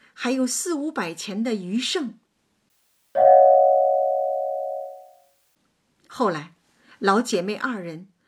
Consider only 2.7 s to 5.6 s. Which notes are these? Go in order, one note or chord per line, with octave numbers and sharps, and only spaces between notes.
C#5 D#5 F5 F#5